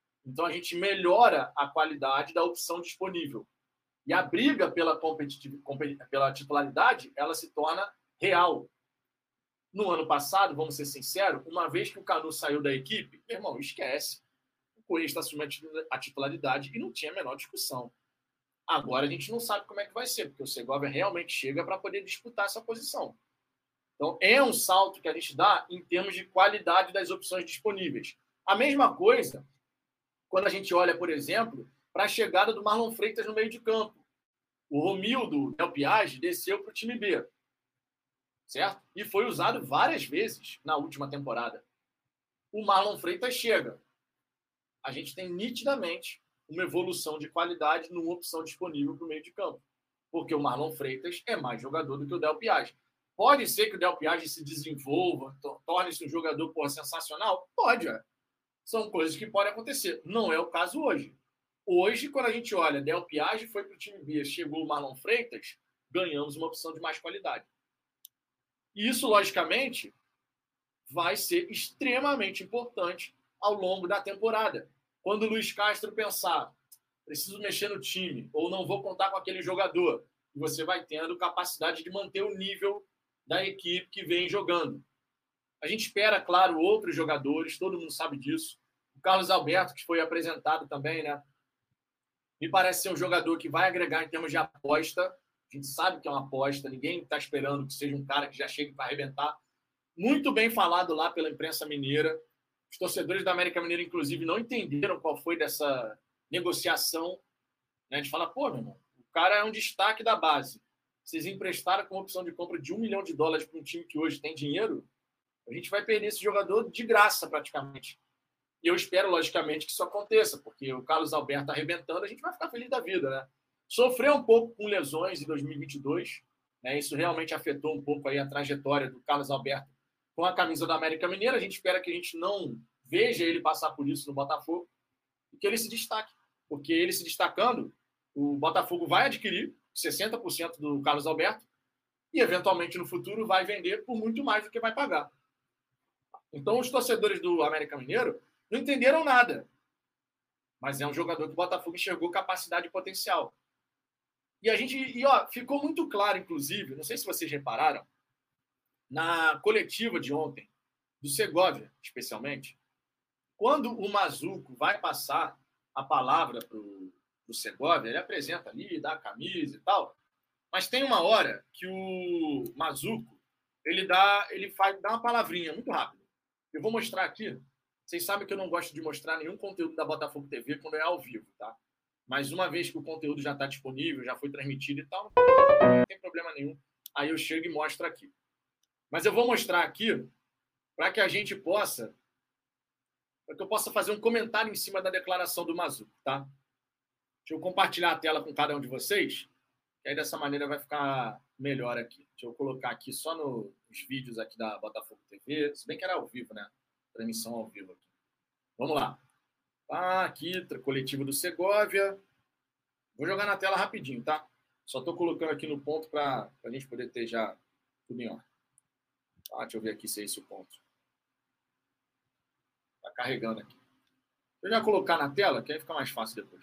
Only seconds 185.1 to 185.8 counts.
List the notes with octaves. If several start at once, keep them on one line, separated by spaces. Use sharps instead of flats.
B4
C5
C#5
D5
B2 F#3 B3 D#5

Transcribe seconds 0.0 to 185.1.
Então a gente melhora a qualidade da opção disponível. E a briga pela, pela titularidade, ela se torna real. No ano passado, vamos ser sinceros, uma vez que o Canu saiu da equipe, irmão, esquece. Cuesta assumiu a titularidade e não tinha a menor discussão. Agora a gente não sabe como é que vai ser, porque o Segovia realmente chega para poder disputar essa posição. Então é um salto que a gente dá em termos de qualidade das opções disponíveis. A mesma coisa quando a gente olha, por exemplo, para a chegada do Marlon Freitas no meio de campo. O Romildo Del Piage desceu para o time B, certo? E foi usado várias vezes na última temporada. O Marlon Freitas chega a gente tem nitidamente uma evolução de qualidade numa opção disponível para o meio de campo. Porque o Marlon Freitas é mais jogador do que o Del Piage. Pode ser que o Del Piage se desenvolva, torne-se um jogador porra, sensacional? Pode, é. São coisas que podem acontecer. Não é o caso hoje. Hoje, quando a gente olha, Del Piage foi para o time B, chegou o Marlon Freitas, ganhamos uma opção de mais qualidade. E isso, logicamente, vai ser extremamente importante ao longo da temporada. Quando o Luiz Castro pensar, preciso mexer no time, ou não vou contar com aquele jogador, você vai tendo capacidade de manter o nível da equipe que vem jogando. A gente espera, claro, outros jogadores, todo mundo sabe disso. O Carlos Alberto, que foi apresentado também, né? Me parece ser um jogador que vai agregar em termos de aposta. A gente sabe que é uma aposta, ninguém está esperando que seja um cara que já chegue para arrebentar. Muito bem falado lá pela imprensa mineira. Os torcedores da América Mineira, inclusive, não entenderam qual foi dessa negociação. Né? A gente fala, pô, meu irmão, o cara é um destaque da base. Vocês emprestaram com opção de compra de um milhão de dólares para um time que hoje tem dinheiro, a gente vai perder esse jogador de graça, praticamente. E eu espero, logicamente, que isso aconteça, porque o Carlos Alberto arrebentando, a gente vai ficar feliz da vida, né? Sofreu um pouco com lesões em 2022, né? Isso realmente afetou um pouco aí a trajetória do Carlos Alberto com a camisa da América Mineira. A gente espera que a gente não veja ele passar por isso no Botafogo e que ele se destaque, porque ele se destacando, o Botafogo vai adquirir 60% do Carlos Alberto e, eventualmente, no futuro, vai vender por muito mais do que vai pagar. Então, os torcedores do América Mineiro não entenderam nada. Mas é um jogador que o Botafogo enxergou capacidade e potencial. E a gente, e ó, ficou muito claro, inclusive, não sei se vocês repararam, na coletiva de ontem, do Segovia, especialmente, quando o Mazuco vai passar a palavra para o Segovia, ele apresenta ali, dá a camisa e tal, mas tem uma hora que o Mazuco ele dá, ele faz, dá uma palavrinha muito rápido. Eu vou mostrar aqui. Vocês sabem que eu não gosto de mostrar nenhum conteúdo da Botafogo TV quando é ao vivo, tá? Mas uma vez que o conteúdo já está disponível, já foi transmitido e tal, não